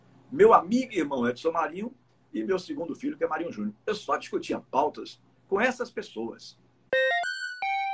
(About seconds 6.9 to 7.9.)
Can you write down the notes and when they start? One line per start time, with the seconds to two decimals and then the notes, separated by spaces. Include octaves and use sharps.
6.93 C5 A#6
7.11 F5
7.23 F#6 G6
7.62 G5 C#7